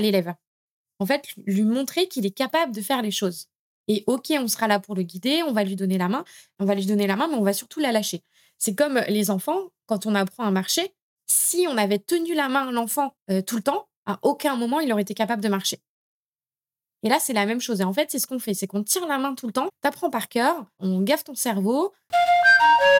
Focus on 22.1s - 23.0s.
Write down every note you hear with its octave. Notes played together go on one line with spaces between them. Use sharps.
F5
F5
G6
A#5
C#5